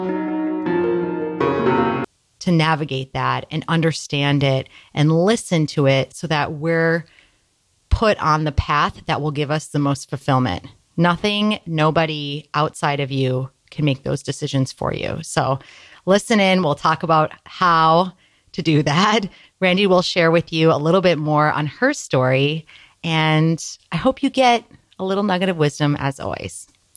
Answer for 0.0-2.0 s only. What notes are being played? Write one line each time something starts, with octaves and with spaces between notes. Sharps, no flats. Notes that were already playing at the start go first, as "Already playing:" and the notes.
Already playing: F#3
D#4
D#4
F#4
F3 F#4
A#4
D#4
A#4
C#3 A#4
A#3
C3
F5